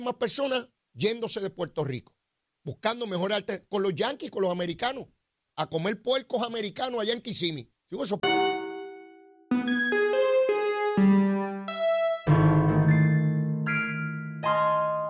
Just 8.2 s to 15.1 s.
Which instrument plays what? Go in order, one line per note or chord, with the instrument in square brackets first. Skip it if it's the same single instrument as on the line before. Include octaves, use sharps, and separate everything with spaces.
[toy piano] E4 G4 [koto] F#5
[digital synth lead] B3
G#6
G#4
C5
G#4
G3
E5
[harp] G#1 D3 E4 F4 A5 C#6
D#3 G#3 A3
A6 C7
F6 G#6 B6 C7 D7 D#7
D#5 G#5 A5 C6 D#6 F6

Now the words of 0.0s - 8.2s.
más personas yéndose de Puerto Rico, buscando mejor con los yanquis, con los americanos, a comer puercos americanos allá en Kissimmee. Si esos